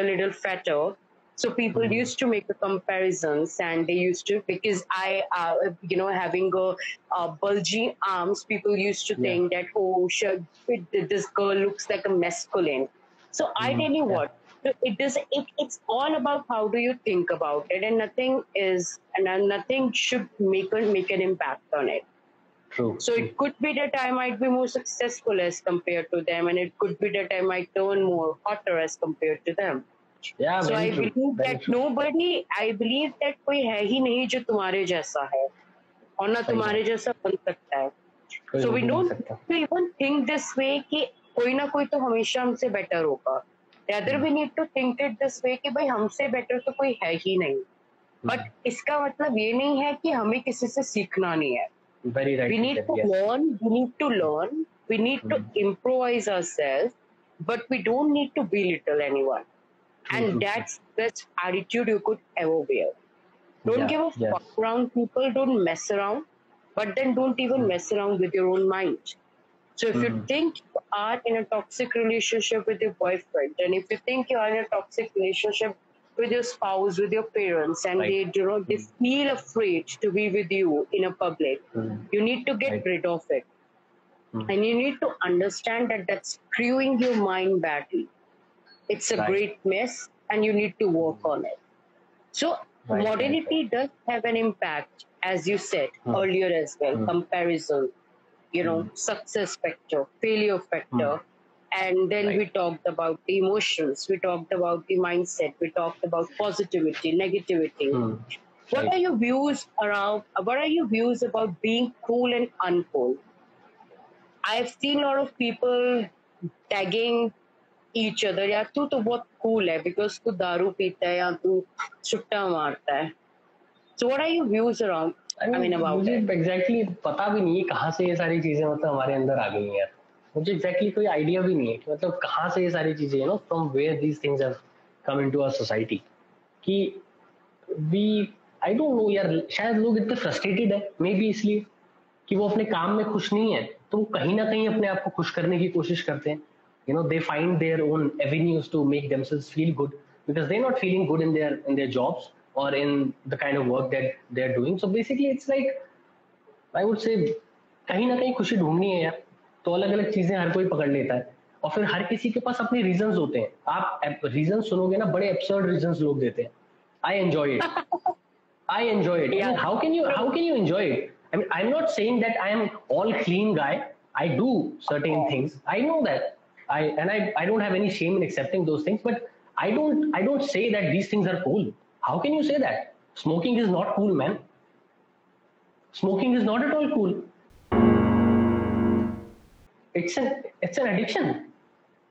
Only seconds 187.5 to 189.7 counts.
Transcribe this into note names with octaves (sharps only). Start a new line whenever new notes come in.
F#1 C#2 A#2 G#3